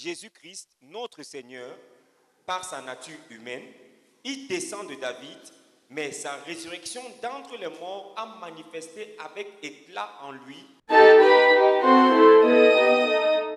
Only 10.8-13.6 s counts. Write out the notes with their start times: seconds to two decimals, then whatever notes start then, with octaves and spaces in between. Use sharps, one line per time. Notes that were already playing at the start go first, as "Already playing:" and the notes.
10.91 D#4 G4 A4 A5
11.21 D#4 G4 B4 B5
11.52 D#4 G4
11.82 C4 F#4 A4 C5 C6
12.13 A3 E4 A4
12.44 B3 E4 A4 D#5 D#6
12.75 B3 D#4 G4
13.06 A3 D#4 A4